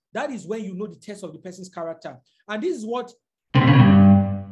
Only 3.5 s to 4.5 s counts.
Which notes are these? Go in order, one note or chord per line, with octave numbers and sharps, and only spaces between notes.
C3
B2
C#3
B2
G2